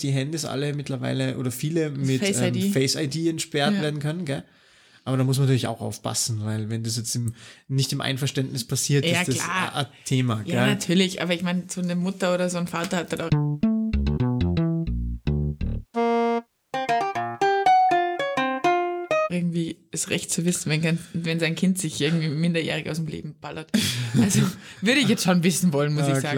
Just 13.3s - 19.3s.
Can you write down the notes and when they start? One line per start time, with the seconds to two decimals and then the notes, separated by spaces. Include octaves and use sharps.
13.32 D3
13.63 A3
13.93 C#2
14.06 D2
14.20 B2
14.41 F2
14.57 E3
14.87 A#1
15.27 D2
15.61 D1
15.95 A#3
16.74 C4
16.89 A#3
17.01 G4
17.15 A#2
17.41 G4
17.66 F#5
17.91 F4
18.19 C#5
18.37 C4
18.64 F4
19.11 D#5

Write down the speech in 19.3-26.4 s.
irgendwie das Recht zu wissen, wenn, wenn sein Kind sich irgendwie minderjährig aus dem Leben ballert. Also würde ich jetzt schon wissen wollen, muss Ja, ich sagen.